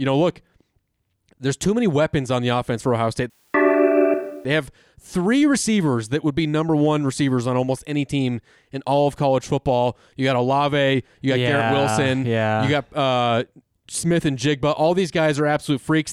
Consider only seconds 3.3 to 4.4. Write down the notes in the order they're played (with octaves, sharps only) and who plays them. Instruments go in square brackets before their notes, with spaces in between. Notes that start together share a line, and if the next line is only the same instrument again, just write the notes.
[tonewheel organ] D4 F#4 G4 D5 E5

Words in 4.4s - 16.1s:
They have three receivers that would be number one receivers on almost any team in all of college football. You got Olave, you got Yeah, Garrett Wilson, yeah. you got uh, Smith-Njigba. All these guys are absolute freaks.